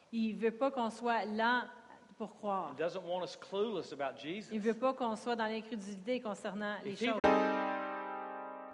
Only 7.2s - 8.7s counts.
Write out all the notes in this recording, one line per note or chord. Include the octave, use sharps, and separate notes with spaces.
G3 C4 D#4 G#4 A4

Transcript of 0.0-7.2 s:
Il veut pas qu'on soit lent pour croire. He doesn't want us clueless about Il veut pas qu'on soit dans l'incrédulité concernant les If he choses.